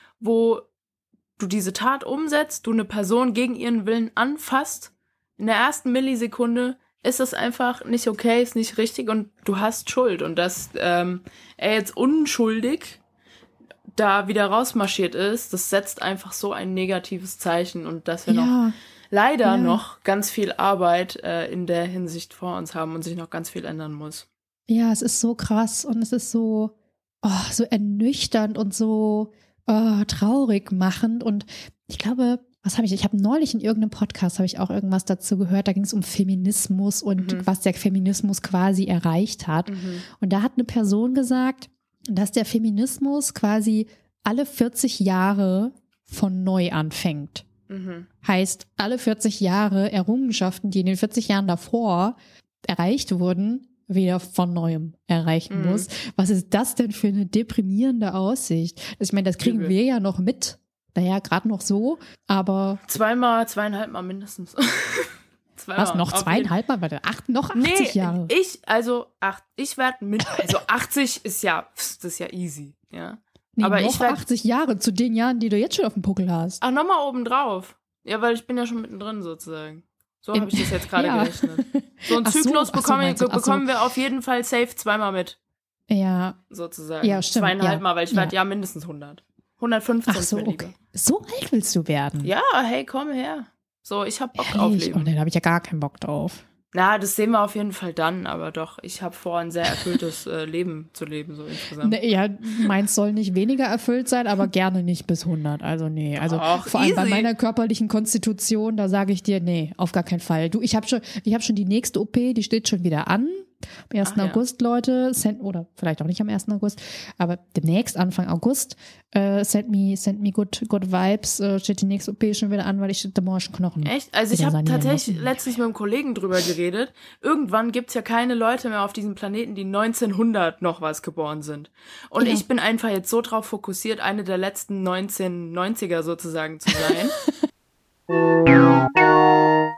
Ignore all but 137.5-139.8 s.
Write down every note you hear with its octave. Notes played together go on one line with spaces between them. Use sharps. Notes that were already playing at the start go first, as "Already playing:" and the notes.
E3 F#4 A5
C3 C#4
D#3 F#4 F5 A5 A#5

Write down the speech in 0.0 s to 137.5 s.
wo du diese Tat umsetzt, du eine Person gegen ihren Willen anfasst, in der ersten Millisekunde ist es einfach nicht okay, ist nicht richtig und du hast Schuld. Und dass ähm, er jetzt unschuldig da wieder rausmarschiert ist, das setzt einfach so ein negatives Zeichen und dass wir ja. noch leider ja. noch ganz viel Arbeit äh, in der Hinsicht vor uns haben und sich noch ganz viel ändern muss. Ja, es ist so krass und es ist so, oh, so ernüchternd und so oh, traurig machend. Und ich glaube, was habe ich? Ich habe neulich in irgendeinem Podcast habe ich auch irgendwas dazu gehört. Da ging es um Feminismus und mhm. was der Feminismus quasi erreicht hat. Mhm. Und da hat eine Person gesagt, dass der Feminismus quasi alle 40 Jahre von neu anfängt. Mhm. Heißt, alle 40 Jahre Errungenschaften, die in den 40 Jahren davor erreicht wurden, wieder von neuem erreichen mhm. muss. Was ist das denn für eine deprimierende Aussicht? Ich meine, das kriegen wir ja noch mit. Naja, gerade noch so, aber. Zweimal, zweieinhalb Mal mindestens. Zweimal. Was, noch zweieinhalb Mal? Warte, acht, noch 80 nee, Jahre? ich, also, acht, ich werde mit, also 80 ist ja, das ist ja easy, ja. Nee, aber noch ich werd, 80 Jahre zu den Jahren, die du jetzt schon auf dem Puckel hast. Ach, nochmal oben drauf. Ja, weil ich bin ja schon mittendrin sozusagen. So habe ich das jetzt gerade ja. gerechnet. So einen Zyklus so, bekommen, so, bekommen wir auf jeden Fall safe zweimal mit. Ja. Sozusagen. Ja, stimmt. Zweieinhalb ja. Mal, weil ich werde ja mindestens 100. 115 Ach so, okay. So alt willst du werden? Ja, hey, komm her. So, ich hab Bock Ehrlich? auf Leben. Oh, dann habe ich ja gar keinen Bock drauf. Na, das sehen wir auf jeden Fall dann, aber doch, ich habe vor, ein sehr erfülltes äh, Leben zu leben, so insgesamt. Ne, ja, meins soll nicht weniger erfüllt sein, aber gerne nicht bis 100. Also nee, also Och, vor allem bei easy. meiner körperlichen Konstitution, da sage ich dir, nee, auf gar keinen Fall. Du, ich habe schon, ich habe schon die nächste OP, die steht schon wieder an. Am 1. Ach ja. August, Leute, send, oder vielleicht auch nicht am 1. August, aber demnächst, Anfang August, äh, send me, send me good, good vibes, äh, steht die nächste OP schon wieder an, weil ich den morschen Knochen. Echt? Also ich habe sanieren tatsächlich lassen. letztens mit einem Kollegen drüber geredet. Irgendwann gibt's ja keine Leute mehr auf diesem Planeten, die 1900 noch was geboren sind. Und Ja. ich bin einfach jetzt so drauf fokussiert, eine der letzten 1990er sozusagen zu sein.